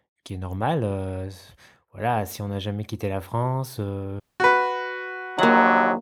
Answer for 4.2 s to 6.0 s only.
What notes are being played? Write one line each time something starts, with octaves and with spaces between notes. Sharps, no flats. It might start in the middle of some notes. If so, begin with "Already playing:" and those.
F#4 B4
A#1 D#2 F#3 A#3 F#5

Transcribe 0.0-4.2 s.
qui est normale voilà si on n'a jamais quitté la France